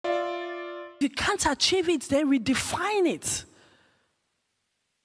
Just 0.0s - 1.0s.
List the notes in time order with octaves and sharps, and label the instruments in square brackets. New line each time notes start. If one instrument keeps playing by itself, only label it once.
[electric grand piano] F4 D5 E5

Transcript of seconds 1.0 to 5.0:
you can't achieve it, then redefine it.